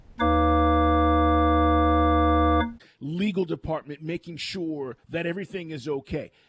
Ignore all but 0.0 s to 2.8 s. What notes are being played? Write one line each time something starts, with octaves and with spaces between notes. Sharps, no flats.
D#2 D#4 B4 C#5 F5 D6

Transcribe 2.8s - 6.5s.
legal department making sure that everything is okay.